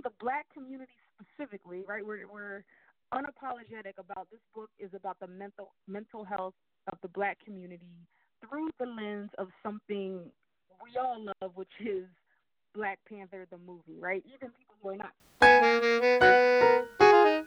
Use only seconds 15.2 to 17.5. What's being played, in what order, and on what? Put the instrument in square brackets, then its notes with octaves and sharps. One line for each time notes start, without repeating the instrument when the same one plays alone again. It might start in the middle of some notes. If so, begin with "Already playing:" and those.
[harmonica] B3 [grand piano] G#5 G#6
[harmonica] A#3
A#3
B3
[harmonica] F#3 B3 [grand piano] F#5 F#6
[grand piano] A#4 A#5
[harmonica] F#4 [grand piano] G#4 G#5
[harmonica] F4
D#4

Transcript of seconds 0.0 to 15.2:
the black community specifically, right? We're, we're unapologetic about this book is about the mental mental health of the black community through the lens of something we all love, which is Black Panther the movie, right? Even people who are not